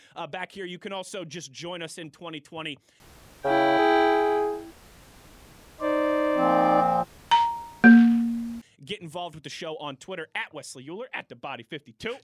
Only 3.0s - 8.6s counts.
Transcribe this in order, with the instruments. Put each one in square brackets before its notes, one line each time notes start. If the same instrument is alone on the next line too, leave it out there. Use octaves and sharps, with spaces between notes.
[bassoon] C#3 [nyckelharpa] E4 G5
[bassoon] G#4
[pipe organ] D#4 C5 D5
[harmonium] A#2 F3 C4
[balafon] A#5
A#3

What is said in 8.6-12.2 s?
Get involved with the show on Twitter at Wesley Euler at the Body 52.